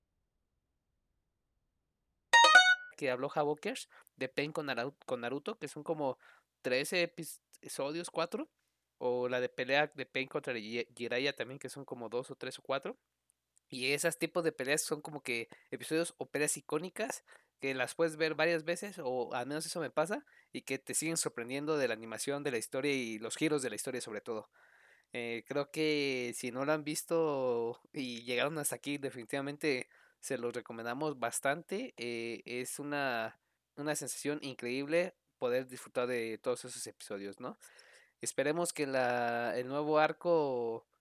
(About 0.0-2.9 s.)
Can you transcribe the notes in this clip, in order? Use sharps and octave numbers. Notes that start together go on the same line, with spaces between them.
A#5
D#5
F#5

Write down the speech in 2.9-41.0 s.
que habló Havokers de Pain con con Naruto, que son como 13 epis- episodios, 4, o la de pelea de Pain contra Ji- Jiraiya también, que son como 2 o 3 o 4. Y esos tipos de peleas son como que episodios o peleas icónicas que las puedes ver varias veces, o al menos eso me pasa, y que te siguen sorprendiendo de la animación, de la historia y los giros de la historia sobre todo. Eh, creo que si no lo han visto y llegaron hasta aquí, definitivamente se los recomendamos bastante. eh, es una, una sensación increíble poder disfrutar de todos esos episodios, ¿no? Esperemos que la, el nuevo arco,